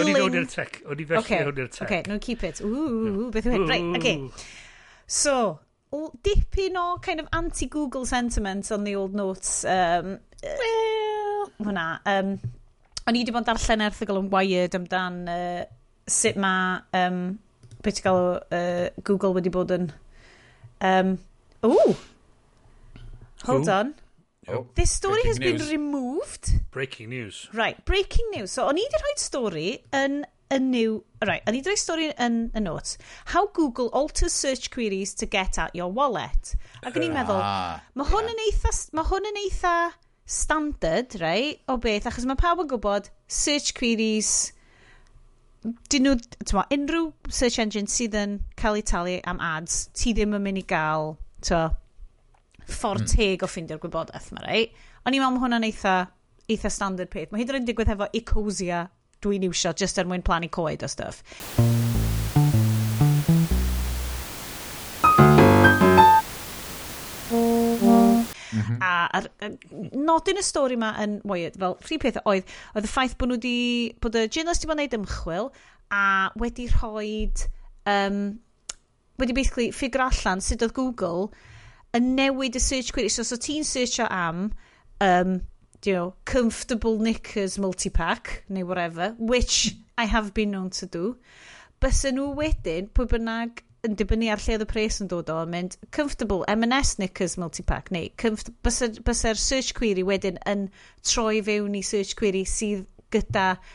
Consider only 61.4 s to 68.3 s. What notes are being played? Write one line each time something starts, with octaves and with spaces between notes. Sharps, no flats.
A#2
A1
D3
A2
D3
E3
B1
D#6
D2
G1
G6
F#2
A5
A#3
G3 A#3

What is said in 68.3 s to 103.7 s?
Mm -hmm. A, a, a nodyn y stori yma yn weird, fel rhi peth oedd, oedd y ffaith bod nhw wedi, bod y journalist wedi bod yn gwneud ymchwil a wedi rhoi, um, wedi basically ffigur allan sut oedd Google yn newid y search query. So, so ti'n searcho am um, you know, comfortable knickers multi-pack, neu whatever, which I have been known to do, bys nhw wedyn, pwy bynnag yn dibynnu ar lle oedd y pres yn dod o, yn mynd comfortable M&S knickers multi-pack, neu bysa'r search query wedyn yn troi fewn i search query sydd gyda